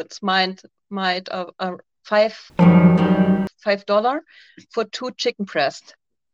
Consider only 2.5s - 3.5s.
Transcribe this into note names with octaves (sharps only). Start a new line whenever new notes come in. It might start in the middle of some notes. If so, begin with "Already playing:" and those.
F#2 D#3 F3 G3
F#2 D#3 G3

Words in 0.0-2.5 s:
it's might might uh, uh, five